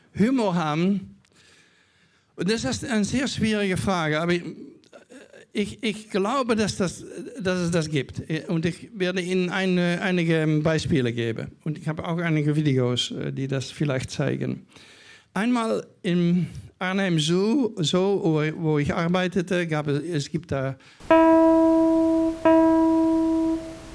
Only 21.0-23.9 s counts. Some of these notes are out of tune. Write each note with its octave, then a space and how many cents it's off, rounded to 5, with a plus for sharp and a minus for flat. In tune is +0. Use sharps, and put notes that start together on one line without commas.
E4 -25
E4 -30